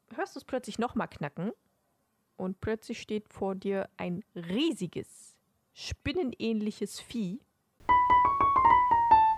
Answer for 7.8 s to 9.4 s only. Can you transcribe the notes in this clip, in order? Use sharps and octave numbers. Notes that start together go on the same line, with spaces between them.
B5
B5
C#6
C#6
C6
A#5
B5
A#5
A5